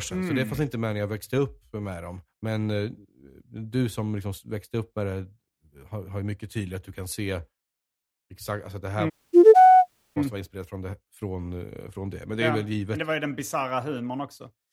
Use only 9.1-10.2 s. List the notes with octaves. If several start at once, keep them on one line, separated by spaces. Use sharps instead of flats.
F4
A4
F#5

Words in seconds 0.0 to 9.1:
sedan. Så Mm. det fanns inte med när jag växte upp med dem. Men eh, du som liksom växte upp med det har, har ju mycket tydligt att du kan se exakt, alltså det här Mm.